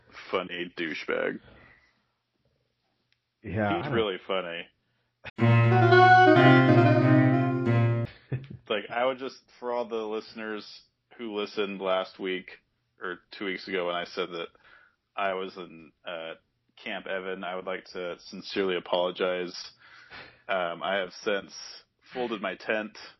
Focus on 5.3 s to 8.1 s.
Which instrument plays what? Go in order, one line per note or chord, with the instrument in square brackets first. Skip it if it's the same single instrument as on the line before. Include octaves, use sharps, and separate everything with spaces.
[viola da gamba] A#2
[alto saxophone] F#4
F4
F#4
D#4
[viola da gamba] C3 [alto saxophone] F4
[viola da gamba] A#2 [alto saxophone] D#4
[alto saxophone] F4
D#4
[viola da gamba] C3
[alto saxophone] F4
[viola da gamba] A#2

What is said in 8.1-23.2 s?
like I would just for all the listeners who listened last week or two weeks ago when I said that I was in uh, Camp Evan, I would like to sincerely apologize. Um, I have since folded my tent